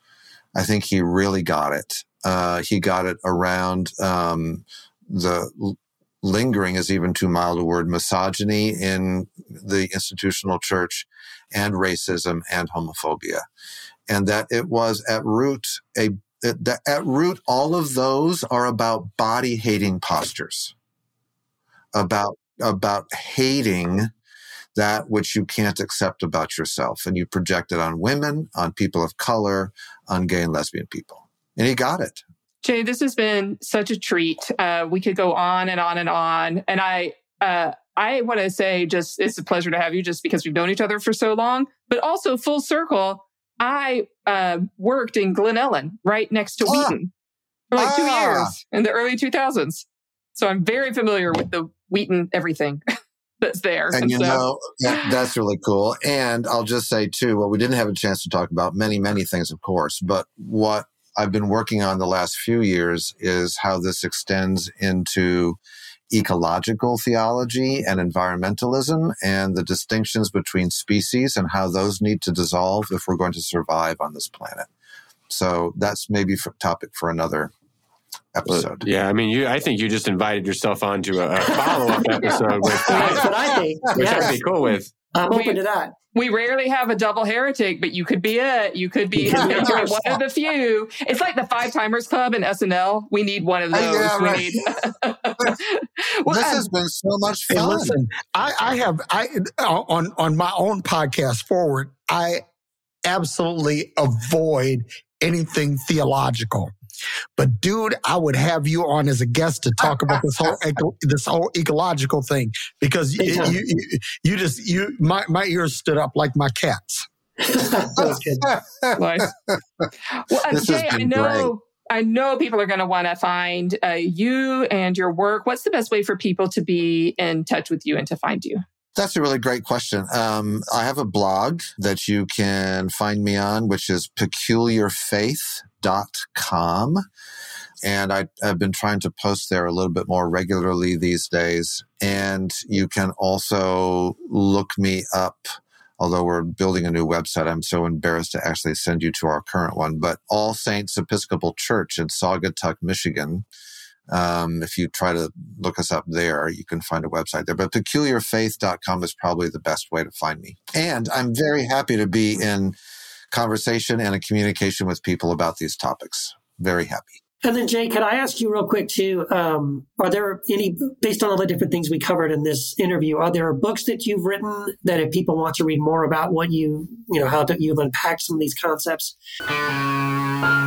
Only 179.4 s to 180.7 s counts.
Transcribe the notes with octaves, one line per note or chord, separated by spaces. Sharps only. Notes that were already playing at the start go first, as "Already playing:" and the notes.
Already playing: F#6
D3
C#3
F6